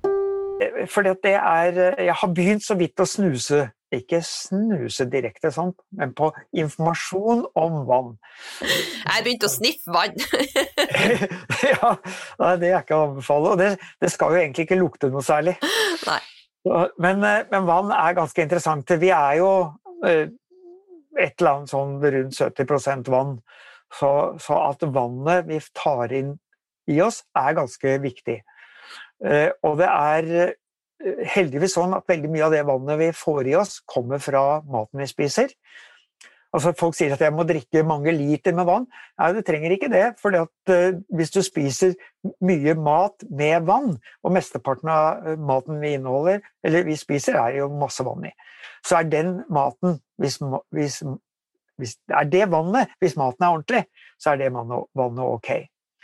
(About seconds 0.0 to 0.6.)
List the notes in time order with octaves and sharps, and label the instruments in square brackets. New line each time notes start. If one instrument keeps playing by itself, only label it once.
[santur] G4